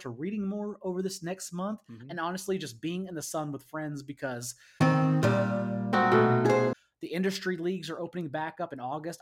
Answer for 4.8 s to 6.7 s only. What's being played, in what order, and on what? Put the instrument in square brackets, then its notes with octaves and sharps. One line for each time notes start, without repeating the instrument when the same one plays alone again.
[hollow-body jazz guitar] D#3 C4
A#2 G3
[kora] C4 D#4 F#4
B2 A3
[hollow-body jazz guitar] G#4 C5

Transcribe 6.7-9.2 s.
the industry leagues are opening back up in August.